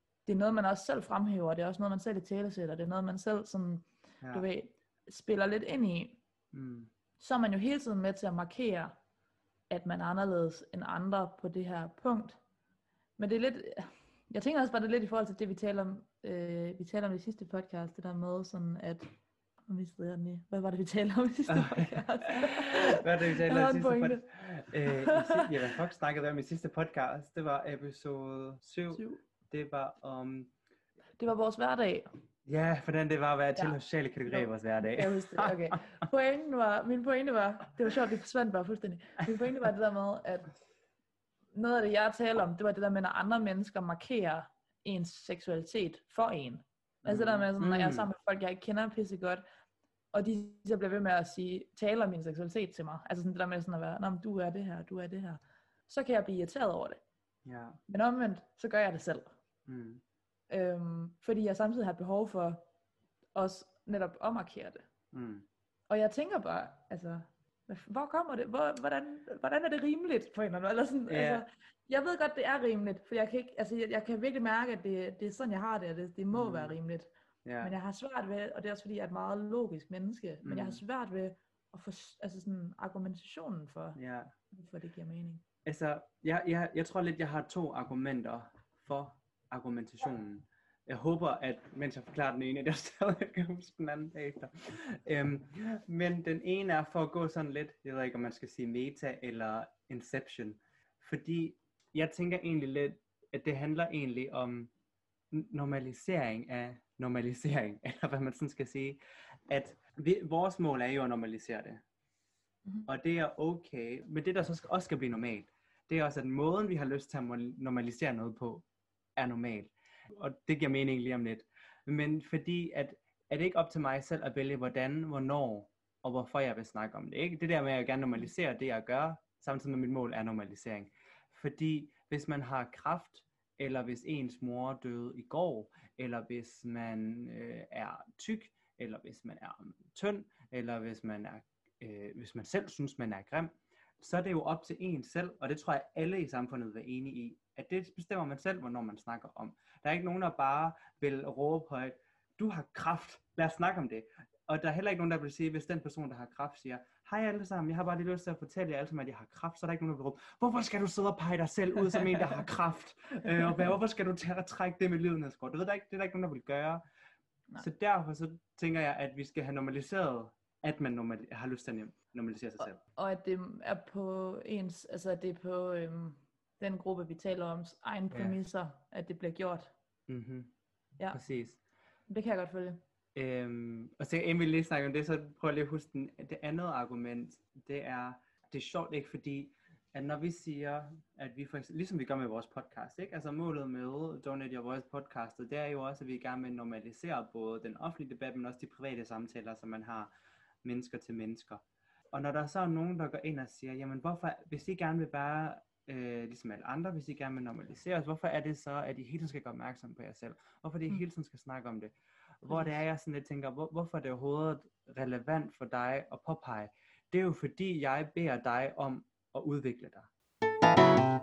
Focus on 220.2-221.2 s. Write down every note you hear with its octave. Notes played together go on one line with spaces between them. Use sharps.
A4
E3 D#5 F5 A5
C#3 F#3 B3 E4 F#4
C3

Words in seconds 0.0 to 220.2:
det er noget, man også selv fremhæver. Det er også noget, man selv i talesætter. Det er noget, man selv sådan, Ja. du ved, spiller lidt ind i. Mm. Så er man jo hele tiden med til at markere, at man er anderledes end andre på det her punkt. Men det er lidt, jeg tænker også bare, det lidt i forhold til det, vi taler om, øh, vi taler om i sidste podcast, det der med sådan, at, nu mistede jeg den. Hvad var det, vi talte om i sidste podcast? Hvad er det, vi talte om i sidste podcast? Øh, si- ja, hvad fuck snakkede vi om i sidste podcast? Det var episode 7. Syv. Det var om... Det var vores hverdag. Ja, hvordan det var at være til Ja. sociale kategorier i vores hverdag. Jeg husker det, okay. Pointen var, min pointe var, det var sjovt, det forsvandt bare fuldstændig. Min pointe var det der med, at noget af det, jeg taler om, det var det der med, når andre mennesker markerer ens seksualitet for en. Altså det der med, sådan, når jeg er Mm. sammen med folk, jeg ikke kender pisse godt, og de så bliver ved med at sige, tale om min seksualitet til mig. Altså sådan det der med sådan at være, Nå, men du er det her, du er det her. Så kan jeg blive irriteret over det. Ja. Men omvendt, så gør jeg det selv. Mm. Øhm, fordi jeg samtidig har behov for også netop at markere det. Mm. Og jeg tænker bare, altså, hvor kommer det? Hvor, hvordan, hvordan er det rimeligt på en eller anden måde? Eller sådan, Ja. altså, jeg ved godt, det er rimeligt, for jeg kan, ikke, altså, jeg, jeg kan virkelig mærke, at det, det er sådan, jeg har det, og det, det må Mm. være rimeligt. Ja. Men jeg har svært ved, og det er også fordi, jeg er et meget logisk menneske, mm. men jeg har Mm. svært ved at få altså sådan, argumentationen for, ja. hvorfor det giver mening. Altså, jeg, jeg, jeg tror lidt, jeg har to argumenter for argumentationen. Jeg håber, at mens jeg forklarer den ene, at jeg stadig kan huske den anden bagefter. Øhm, men den ene er for at gå sådan lidt, jeg ved ikke, om man skal sige meta eller inception. Fordi jeg tænker egentlig lidt, at det handler egentlig om normalisering af normalisering, eller hvad man sådan skal sige. At vi, vores mål er jo at normalisere det. Mhm. Og det er okay, men det der så også skal blive normalt, det er også, at måden vi har lyst til at normalisere noget på, er normal. Og det giver mening lige om lidt. Men fordi, at er det ikke op til mig selv at vælge, hvordan, hvornår og hvorfor jeg vil snakke om det. Ikke? Det der med, at jeg gerne normalisere det, jeg gør, samtidig med mit mål er normalisering. Fordi hvis man har kraft, eller hvis ens mor døde i går, eller hvis man øh, er tyk, eller hvis man er tynd, eller hvis man, er, øh, hvis man selv synes, man er grim, så er det jo op til en selv, og det tror jeg alle i samfundet vil være enige i, at det bestemmer man selv, hvornår man snakker om. Der er ikke nogen, der bare vil råbe højt, du har kraft, lad os snakke om det. Og der er heller ikke nogen, der vil sige, hvis den person, der har kraft, siger, hej alle sammen, jeg har bare lige lyst til at fortælle jer alle sammen, at jeg har kraft, så er der ikke nogen, der vil råbe, hvorfor skal du sidde og pege dig selv ud som en, der har kraft? Øh, og hvad, hvorfor skal du tage og trække det med lidenhedsgård? Det ved der ikke, det er der ikke nogen, der vil gøre. Nej. Så derfor så tænker jeg, at vi skal have normaliseret, at man normal, har lyst til at normalisere sig selv. Og at det er på ens, altså at det er på øhm, den gruppe, vi taler om, egen Ja. præmisser, at det bliver gjort. Mm-hmm. Ja. Præcis. Det kan jeg godt følge. Øhm, og så inden vi lige snakker om det, så prøver jeg lige at huske den, det andet argument, det er, det er sjovt ikke, fordi at når vi siger, at vi for eksempel, ligesom vi gør med vores podcast, ikke? altså målet med Donate Your Voice podcastet, det er jo også, at vi gerne vil normalisere både den offentlige debat, men også de private samtaler, som man har mennesker til mennesker. Og når der så er nogen, der går ind og siger, jamen hvorfor, hvis I gerne vil være øh, ligesom alle andre, hvis I gerne vil normalisere os, hvorfor er det så, at I hele tiden skal gøre opmærksom på jer selv? Hvorfor det I Mm. hele tiden skal snakke om det? Hvor det er, jeg sådan lidt tænker, hvor, hvorfor er det overhovedet relevant for dig at påpege? Det er jo fordi, jeg beder dig om at udvikle dig.